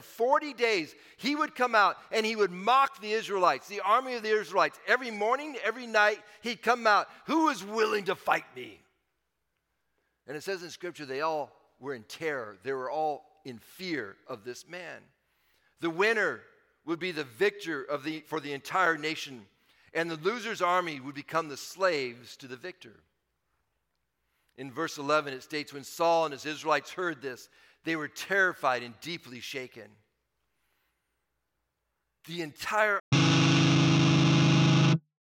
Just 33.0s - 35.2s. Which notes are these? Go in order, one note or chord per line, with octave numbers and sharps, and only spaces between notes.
C#3 E3